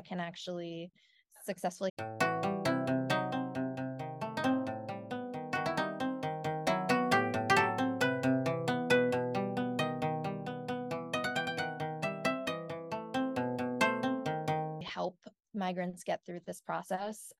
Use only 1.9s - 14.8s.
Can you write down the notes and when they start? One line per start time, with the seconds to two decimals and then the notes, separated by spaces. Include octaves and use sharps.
1.99 A2
2.20 E3 F#4
2.43 G3
2.65 C3 E4
2.87 C3
3.10 F#3 D#4
3.32 C4
3.55 C3
3.77 C3
3.99 D#3
4.21 A3
4.37 D#4
4.44 A2 C4
4.67 A2
4.89 G3
5.11 B3
5.34 D#3
5.53 D#3 F#4
5.66 E4
5.77 G3 D#4
6.00 C4
6.23 D#3
6.44 D#3
6.67 F#3 E4
6.89 B3 F#4
7.11 A2 G4
7.34 A2
7.50 G4
7.56 F#3 A4
7.78 C4
8.01 C3 B4
8.23 C3
8.46 E3
8.68 B3
8.90 B2 B4
9.12 B2
9.35 G3
9.57 B3
9.79 D#3 D#5
10.02 D#3
10.24 G3
10.46 B3
10.68 B3
10.91 E3
11.13 B3 D#5
11.24 F#5
11.36 E3 G5
11.47 G5
11.57 D#3 F#5
11.80 D#3
12.02 G3 E5
12.25 C4 E5
12.47 E3 D#5
12.69 E3
12.92 A3
13.14 C4
13.36 B2
13.58 B2
13.81 A3 C5
14.03 C4
14.26 D#3
14.48 D#3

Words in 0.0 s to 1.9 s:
can actually successfully